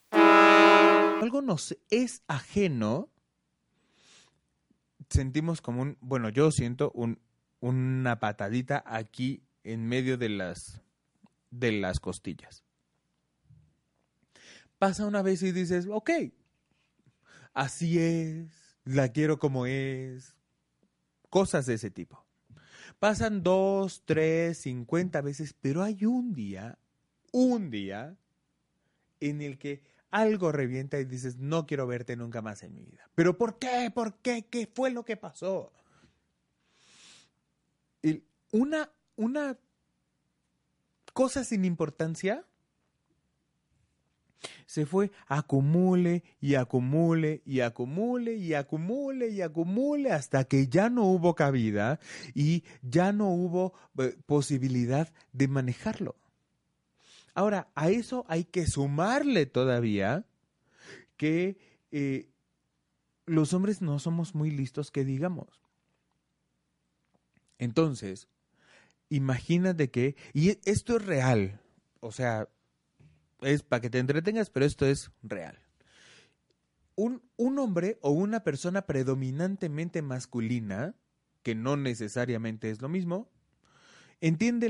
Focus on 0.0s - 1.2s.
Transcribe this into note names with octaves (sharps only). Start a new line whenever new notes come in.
G3 G#3 E4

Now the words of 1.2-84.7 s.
algo nos es ajeno, sentimos como un, bueno, yo siento un, una patadita aquí en medio de las, de las costillas. Pasa una vez y dices, ok, así es, la quiero como es, cosas de ese tipo. Pasan dos, tres, cincuenta veces, pero hay un día, un día, en el que algo revienta y dices, no quiero verte nunca más en mi vida. ¿Pero por qué? ¿Por qué? ¿Qué fue lo que pasó? una, una cosa sin importancia se fue acumule y acumule y acumule y acumule y acumule hasta que ya no hubo cabida y ya no hubo eh, posibilidad de manejarlo. Ahora, a eso hay que sumarle todavía que eh, los hombres no somos muy listos que digamos. Entonces, imagínate que, y esto es real, o sea, es para que te entretengas, pero esto es real. Un, un, hombre o una persona predominantemente masculina, que no necesariamente es lo mismo, entiende